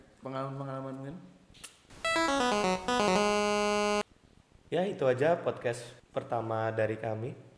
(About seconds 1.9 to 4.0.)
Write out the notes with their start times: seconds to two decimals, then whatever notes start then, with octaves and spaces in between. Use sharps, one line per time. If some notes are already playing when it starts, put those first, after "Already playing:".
2.05 E5
2.16 E4
2.28 C#4
2.40 B3
2.52 G#3
2.64 F#3
2.88 B3
3.00 G#3
3.08 F#3
3.15 G#3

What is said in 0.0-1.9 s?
pengalaman-pengalaman mungkin.